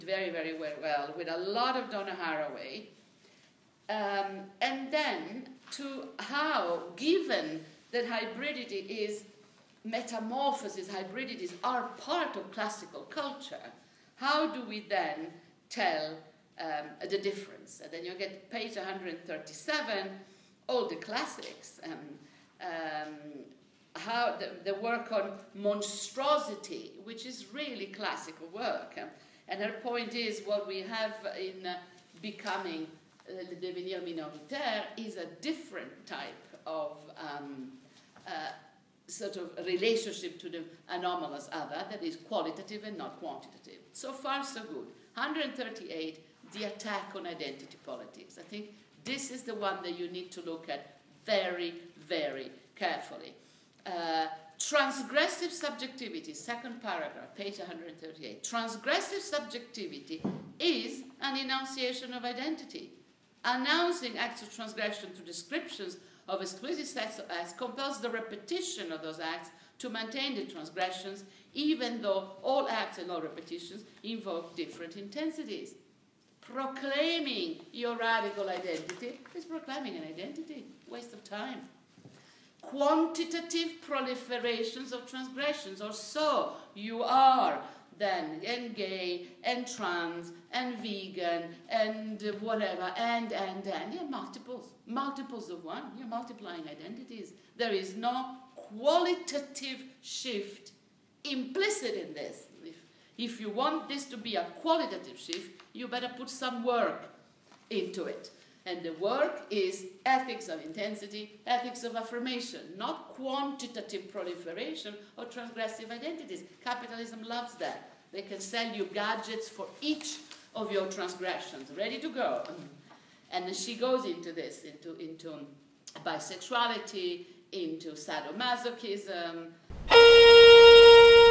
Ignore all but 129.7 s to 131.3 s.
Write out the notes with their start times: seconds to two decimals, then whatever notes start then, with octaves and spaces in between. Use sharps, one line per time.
129.90 A#4 A#5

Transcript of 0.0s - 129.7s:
very, very well, with a lot of Donna Haraway. Um, and then to how, given that hybridity is metamorphosis, hybridities are part of classical culture, how do we then tell um, the difference? And then you get page 137, all the classics, um, um, how the, the, work on monstrosity, which is really classical work. And her point is what we have in uh, becoming le devenir minoritaire is a different type of um, uh, sort of relationship to the anomalous other that is qualitative and not quantitative. So far, so good. 138, the attack on identity politics. I think this is the one that you need to look at very, very carefully. Uh, transgressive subjectivity, second paragraph, page 138. Transgressive subjectivity is an enunciation of identity announcing acts of transgression to descriptions of explicit sets of acts compels the repetition of those acts to maintain the transgressions, even though all acts and all repetitions invoke different intensities. Proclaiming your radical identity is proclaiming an identity. Waste of time. Quantitative proliferations of transgressions, or so you are then and gay and trans and vegan and whatever and and and. Yeah multiples multiples of one. You're multiplying identities. There is no qualitative shift implicit in this. If, if you want this to be a qualitative shift you better put some work into it and the work is ethics of intensity, ethics of affirmation, not quantitative proliferation or transgressive identities. Capitalism loves that. They can sell you gadgets for each of your transgressions, ready to go. And she goes into this, into, into bisexuality, into sadomasochism.